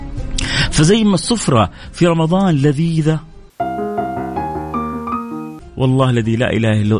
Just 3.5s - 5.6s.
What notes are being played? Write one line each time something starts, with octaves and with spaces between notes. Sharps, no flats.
C2 F5
G#3
C2 F5
C2
D#2 G#5
D#2
A#3 D6
A#3
D6
A#3 D#6
D#3